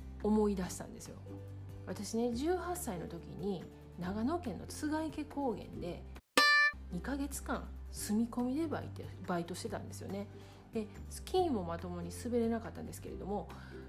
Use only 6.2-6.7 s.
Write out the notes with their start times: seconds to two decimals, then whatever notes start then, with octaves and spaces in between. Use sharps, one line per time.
6.37 D5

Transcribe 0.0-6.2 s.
思い出したんですよ。私ね18歳の時に 長野県の津賀池高原で